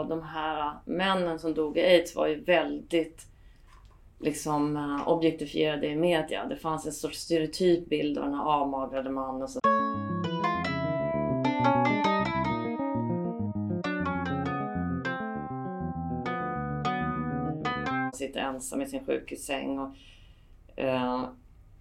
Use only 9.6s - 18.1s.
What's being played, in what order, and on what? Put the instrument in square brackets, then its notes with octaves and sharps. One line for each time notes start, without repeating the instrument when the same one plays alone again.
[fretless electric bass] A3 [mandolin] C#5
[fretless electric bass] C#4
G#2
F3
[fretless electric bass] E3 [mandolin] B4
[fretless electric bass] G#3 [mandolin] F4
[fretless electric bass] F2
[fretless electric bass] C#3 [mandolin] E4
[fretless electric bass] D#3
D2
D2
C3
[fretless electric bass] C4 [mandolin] D4
[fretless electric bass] B2
[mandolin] C#4
[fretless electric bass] B2
[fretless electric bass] G#3 [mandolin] D4
[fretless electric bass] G3 [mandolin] D#4
[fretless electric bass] C2
[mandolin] E4
[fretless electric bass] C2
[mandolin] D#4
[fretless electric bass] A#2
A#3
C#4
A#2
F3
A#3
G#2
G#2
F3
[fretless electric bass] F#3 [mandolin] D4
[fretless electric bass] F2
[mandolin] C#4
[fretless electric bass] F2
[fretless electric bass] C#3 [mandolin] C4
[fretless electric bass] F3 [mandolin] B3
[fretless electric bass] G#3
F2
C3
[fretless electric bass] F3 [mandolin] C4
[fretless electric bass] A3
D2
C3
F#3
E2
E2
B2
[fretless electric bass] F3 [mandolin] B3
[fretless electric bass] D2
D2
D3
[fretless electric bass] F#3 [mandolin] B3
[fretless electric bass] D#2
D#2
C#3
D#3
[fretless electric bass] D2 [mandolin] B3
[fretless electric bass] D2
[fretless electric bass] C3 [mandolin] C4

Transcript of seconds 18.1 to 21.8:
sitter ensam i sin sjukhussäng. Och, eh,